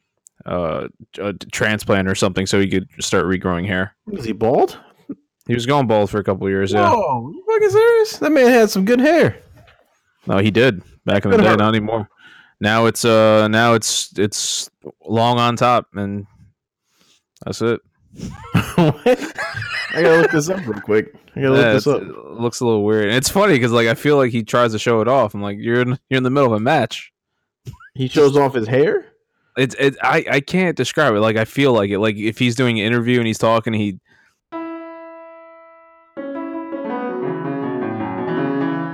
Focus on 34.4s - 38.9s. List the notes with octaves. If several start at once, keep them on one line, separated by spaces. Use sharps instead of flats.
E4
C#4
E4
E4
C#4
A3
B3
F#3
C#3
E3
C#3
B2
A2
F#2
B2
E3
C#3
E3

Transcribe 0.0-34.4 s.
a, a transplant or something, so he could start regrowing hair. Is he bald? He was going bald for a couple years. Yeah, Whoa, you fucking serious? That man had some good hair. no, he did back in the day. Not anymore. Now it's uh now it's it's long on top and That's it. What? I gotta look this up real quick. I gotta look Yeah, this up. it looks a little weird. And it's funny because like I feel like he tries to show it off. I'm like, you're in, you're in the middle of a match. He shows off his hair. It's it. I I can't describe it. Like I feel like it. Like if he's doing an interview and he's talking, he